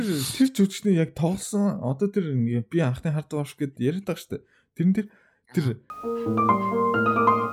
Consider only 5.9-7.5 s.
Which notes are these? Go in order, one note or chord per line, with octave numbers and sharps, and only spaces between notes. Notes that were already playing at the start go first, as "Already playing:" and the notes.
Already playing: D#6
A#3
A2
D6
G3 C6
A#3
A2 F6
D#6
A#3 D6
C6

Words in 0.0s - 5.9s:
тэр жүжигчний яг тоглосон одоо тэр би анхны хар dwarf гэд яриад байгаа дээ. Тэрэн дээр тэр